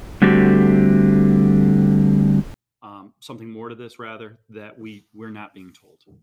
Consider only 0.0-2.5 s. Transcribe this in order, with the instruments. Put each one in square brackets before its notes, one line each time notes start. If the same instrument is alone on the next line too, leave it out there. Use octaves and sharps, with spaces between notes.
[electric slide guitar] D3 G3 A3 C4 F#4 G4